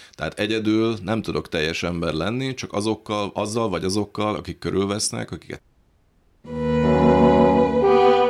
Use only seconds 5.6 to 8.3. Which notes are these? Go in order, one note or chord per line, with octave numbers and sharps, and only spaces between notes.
D#2 B4
F#2
B3 G4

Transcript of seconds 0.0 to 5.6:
Tehát egyedül nem tudok teljes ember lenni, csak azokkal, azzal vagy azokkal, akik körülvesznek, akiket